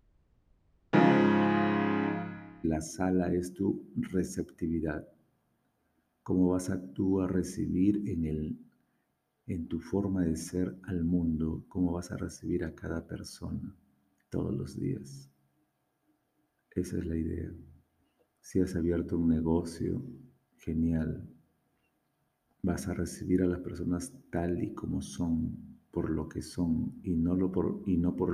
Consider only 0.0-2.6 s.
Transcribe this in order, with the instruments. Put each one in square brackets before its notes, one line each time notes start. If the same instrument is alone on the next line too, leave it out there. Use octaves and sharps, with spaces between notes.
[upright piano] G#2 C#3 F3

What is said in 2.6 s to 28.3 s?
la sala es tu receptividad cómo vas a tú a recibir en, el, en tu forma de ser al mundo, cómo vas a recibir a cada persona todos los días. Esa es la idea. Si has abierto un negocio, genial. Vas a recibir a las personas tal y como son, por lo que son, y no, lo por, y no por